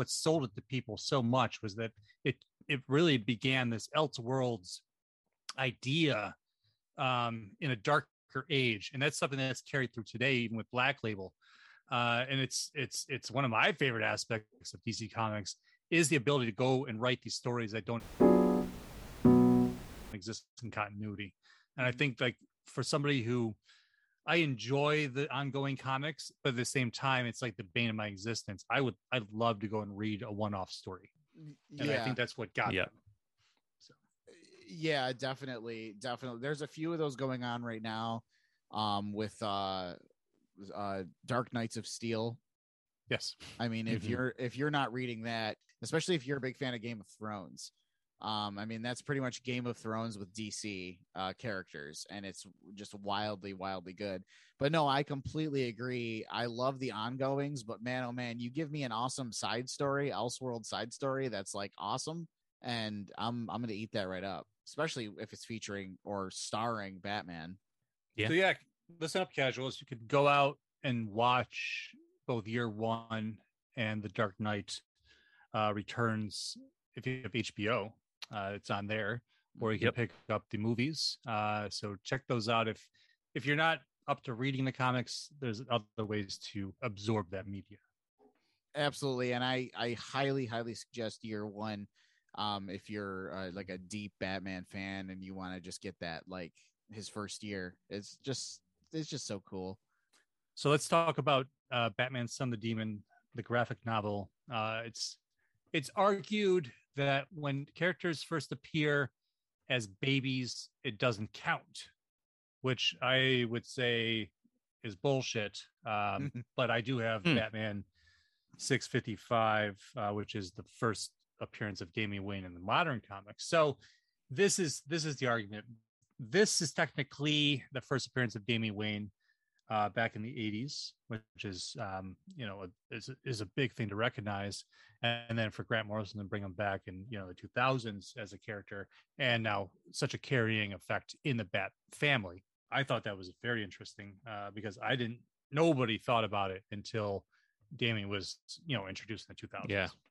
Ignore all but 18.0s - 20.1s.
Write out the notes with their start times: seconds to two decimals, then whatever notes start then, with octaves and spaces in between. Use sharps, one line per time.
18.20 F#3 B3 D4 F4 G#4
19.25 B2 F#3 B3